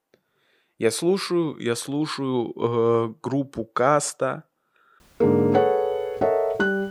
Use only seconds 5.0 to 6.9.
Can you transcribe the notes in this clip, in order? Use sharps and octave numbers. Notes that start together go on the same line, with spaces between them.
G#2 D3 G#3 A#3
G#4 A4 B4 C#5 F#5
A4 A#4 C#5 D#5 E5 F#5
G3 F#6